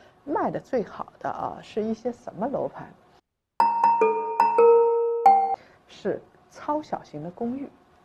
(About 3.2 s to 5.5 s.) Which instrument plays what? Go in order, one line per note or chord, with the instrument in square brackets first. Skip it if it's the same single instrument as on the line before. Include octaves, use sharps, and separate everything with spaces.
[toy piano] A#5
A#5
A4
A#5
A#4
G5